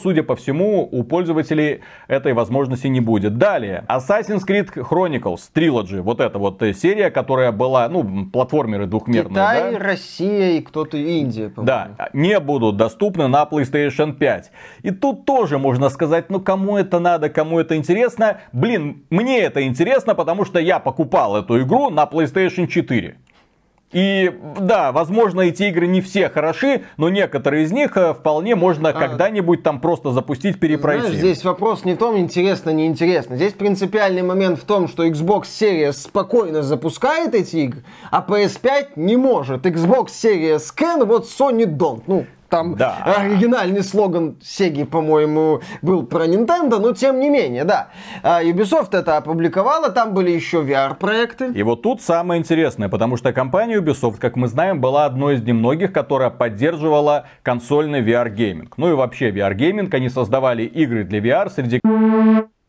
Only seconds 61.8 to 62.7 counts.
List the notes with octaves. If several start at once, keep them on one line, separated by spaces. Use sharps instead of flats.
A3